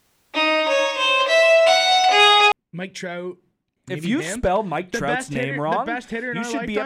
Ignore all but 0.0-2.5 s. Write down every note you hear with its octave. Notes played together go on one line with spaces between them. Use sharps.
D#4
C#5
C5
E5
F#5
G#4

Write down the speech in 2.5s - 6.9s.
Mike Trout. If you Bam. spell Mike Trout's name hitter- wrong, you should be at?